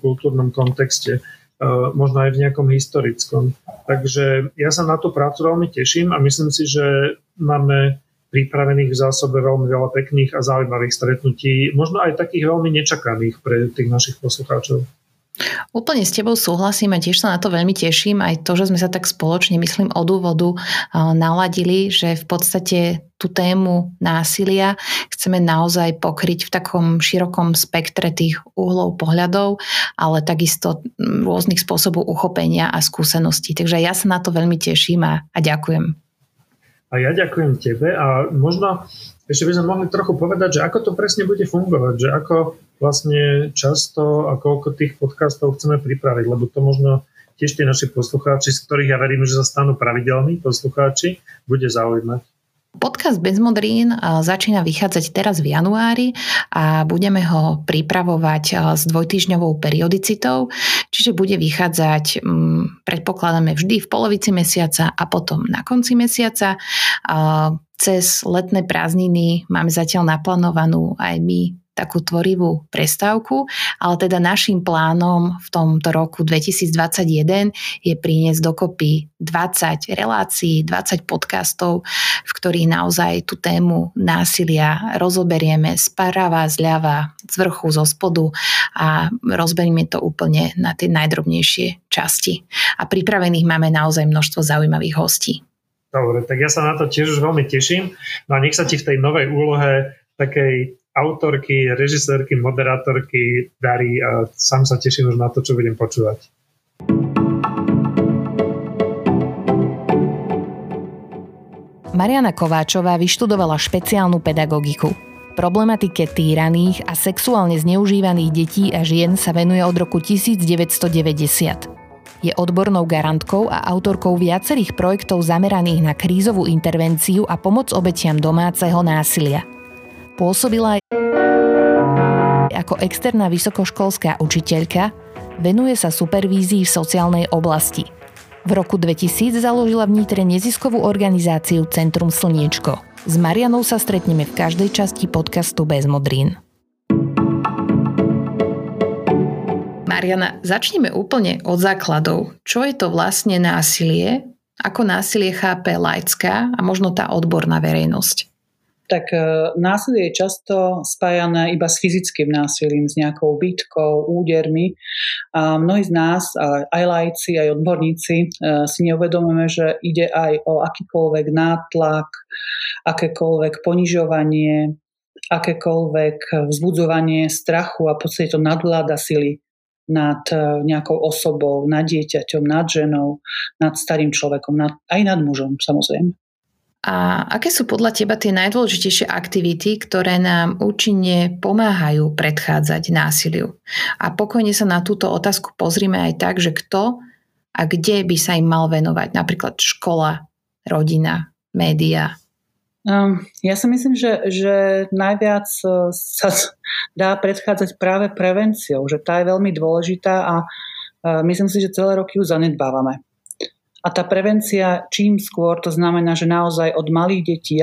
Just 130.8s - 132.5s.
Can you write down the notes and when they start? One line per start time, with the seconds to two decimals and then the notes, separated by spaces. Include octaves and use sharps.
130.91 A#3
131.12 D4 F#4
131.34 A#3
131.55 D4 F#4
131.76 C#3
131.96 F#3 A#3
132.18 C#3